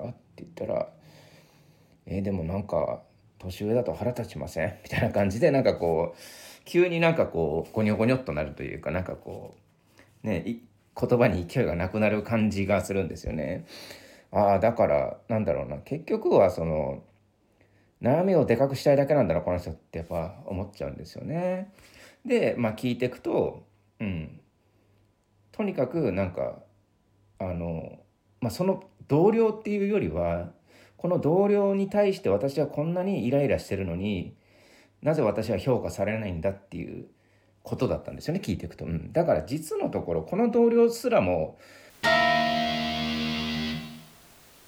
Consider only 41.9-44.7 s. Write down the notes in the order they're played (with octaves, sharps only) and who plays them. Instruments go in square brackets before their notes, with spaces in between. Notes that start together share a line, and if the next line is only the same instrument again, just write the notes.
[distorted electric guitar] D#2 [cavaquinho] E4 F5 A#5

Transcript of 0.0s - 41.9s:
って言ったら「えでもなんか年上だと腹立ちません?」みたいな感じでなんかこう急になんかこうゴニョゴニョっとなるというかなんかこうね言葉に勢いがなくなる感じがするんですよね。ああだからなんだろうな結局はその悩みをでかくしたいだけなんだなこの人ってやっぱ思っちゃうんですよね。でまあ聞いていくとうん。とにかくなんかあの、まあ、その同僚っていうよりはこの同僚に対して私はこんなにイライラしてるのになぜ私は評価されないんだっていうことだったんですよね聞いていくと、うん、だから実のところこの同僚すらも